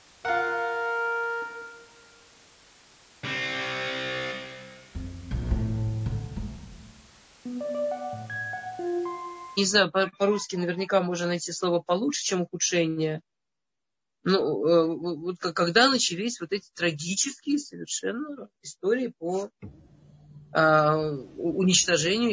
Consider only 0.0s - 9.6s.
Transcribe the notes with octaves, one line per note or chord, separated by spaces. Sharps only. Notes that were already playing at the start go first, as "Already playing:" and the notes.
F4 A#4 F#5
G3 C4
F2
A#1
A2
D3
A3
B3
D5
D5
F#5
A2
G#6
F#5
F4
C6